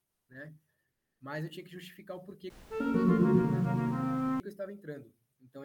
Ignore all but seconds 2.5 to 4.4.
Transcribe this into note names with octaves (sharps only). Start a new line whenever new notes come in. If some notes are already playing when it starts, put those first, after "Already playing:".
A4
A#3 C#4 A#4
F#3 A#3 F#4
F3 A3 F4
D#3 F#3 A#3
C3 D#3 A#3
F#3
A#3
A#3
C4